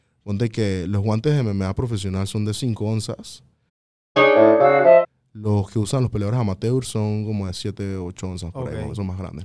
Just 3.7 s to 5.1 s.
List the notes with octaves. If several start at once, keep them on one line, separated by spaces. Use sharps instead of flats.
D4 D#4 G#4 C#5
A2
C#3 F#4 F5 E6
F3 D#5 E5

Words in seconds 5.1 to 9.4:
Los que usan los peleadores amateurs son como de 7, 8 onzas, por Ok. ahí, son más grandes.